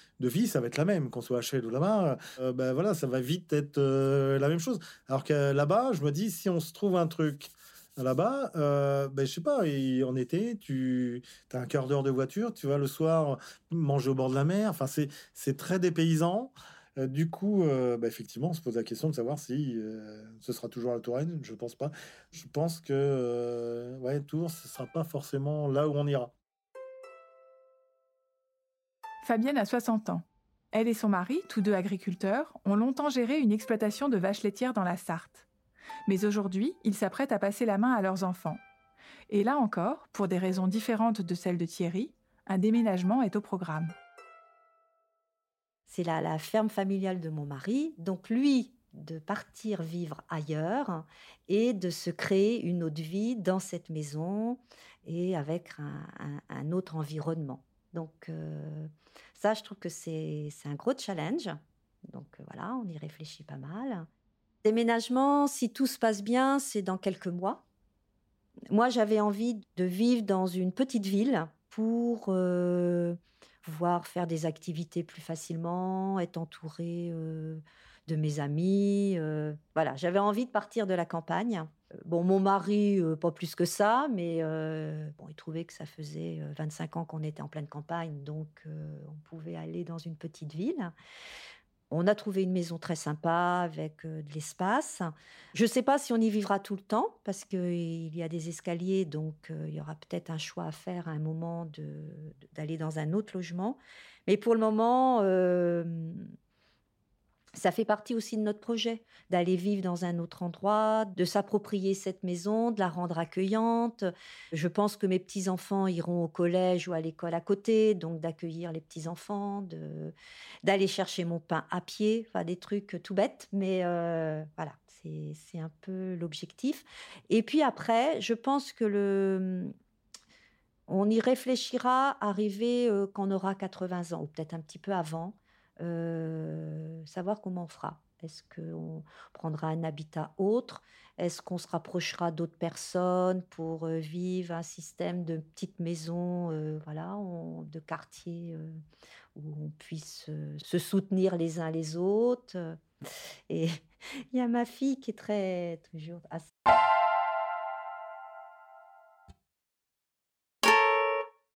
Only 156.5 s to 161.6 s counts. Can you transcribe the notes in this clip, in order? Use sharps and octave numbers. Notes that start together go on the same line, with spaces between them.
E5 F5 G5 A5 C6
A4 A#4 C#5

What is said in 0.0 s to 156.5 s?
de vie, ça va être la même, qu'on soit à Chelles ou là-bas. euh, ben voilà, ça va vite être la même chose. Alors que là-bas, je me dis, si on se trouve un truc là-bas, euh, ben je sais pas, et en été, tu as un quart d'heure de voiture, tu vas le soir manger au bord de la mer. Enfin, c'est très dépaysant. Euh, du coup, euh, bah, effectivement, on se pose la question de savoir si euh, ce sera toujours la Touraine. Je pense pas. Je pense que ouais, Tours, ce sera pas forcément là où on ira. Fabienne a 60 ans. Elle et son mari, tous deux agriculteurs, ont longtemps géré une exploitation de vaches laitières dans la Sarthe. Mais aujourd'hui, ils s'apprêtent à passer la main à leurs enfants. Et là encore, pour des raisons différentes de celles de Thierry, un déménagement est au programme. C'est la, ferme familiale de mon mari. Donc lui, de partir vivre ailleurs et de se créer une autre vie dans cette maison et avec un, autre environnement. Donc euh, ça, je trouve que c'est c'est un gros challenge. Donc euh, voilà, on y réfléchit pas mal. Déménagement, si tout se passe bien, c'est dans quelques mois. Moi, j'avais envie de vivre dans une petite ville pour euh, pouvoir faire des activités plus facilement, être entourée euh, de mes amis. euh, voilà, j'avais envie de partir de la campagne. Euh, Bon, mon mari, pas plus que ça, mais bon, il trouvait que ça faisait euh, 25 ans qu'on était en pleine campagne, donc on pouvait aller dans une petite ville. On a trouvé une maison très sympa avec euh, de l'espace. Je ne sais pas si on y vivra tout le temps parce qu'il y a des escaliers, donc euh, il y aura peut-être un choix à faire à un moment d'aller dans un autre logement. Mais pour le moment, euh, ça fait partie aussi de notre projet, d'aller vivre dans un autre endroit, de s'approprier cette maison, de la rendre accueillante. Je pense que mes petits-enfants iront au collège ou à l'école à côté, donc d'accueillir les petits-enfants, d'aller chercher mon pain à pied, enfin des trucs tout bêtes, mais euh, voilà, c'est, c'est un peu l'objectif. Et puis après, je pense que le, on y réfléchira arrivé euh, quand on aura 80 ans, ou peut-être un petit peu avant, euh, savoir comment on fera. Est-ce qu'on prendra un habitat autre? Est-ce qu'on se rapprochera d'autres personnes pour euh, vivre un système de petites maisons, euh, voilà, de quartiers où on puisse se soutenir les uns les autres? Et il y a ma fille qui est très toujours.